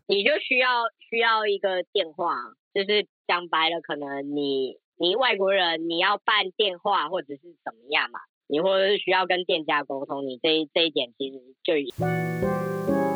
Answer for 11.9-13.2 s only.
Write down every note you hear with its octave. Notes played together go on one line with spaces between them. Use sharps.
A#2 E3 F#4 D5 F#5
G3 G4 C5
G3 C#4 E4 G#4 C#5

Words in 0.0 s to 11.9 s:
你就需要需要一个电话，就是讲白了，可能你你外国人你要办电话或者是怎么样嘛？你或者是需要跟店家沟通，你这这一点其实就